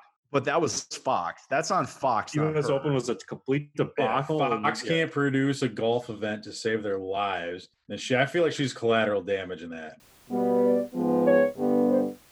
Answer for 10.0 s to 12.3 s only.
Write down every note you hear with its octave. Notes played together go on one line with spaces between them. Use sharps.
B2 G3 B3
D5
G#2 F3 G#3 B3
C#5
G2 D3 G3 B3
C5